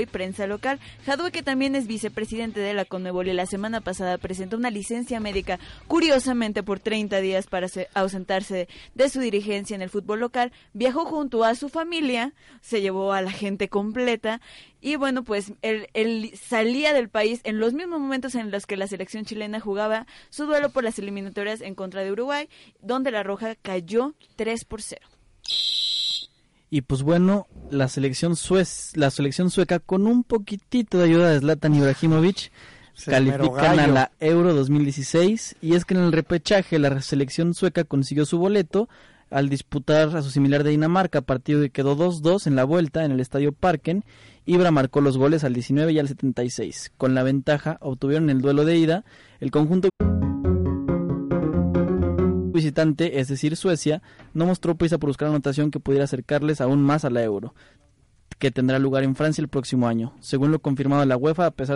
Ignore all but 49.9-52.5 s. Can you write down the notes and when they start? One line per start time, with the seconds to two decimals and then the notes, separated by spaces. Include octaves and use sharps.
50.00 F2 G#3
50.22 C#3
50.44 F2 F#3
50.66 C#3
50.88 C#3 F3
51.09 C#3
51.31 C#3 F3
51.42 D#3
51.53 F2 F3
51.74 C#3 F3
51.88 F#3
51.97 F2 F3
52.18 F2 F#3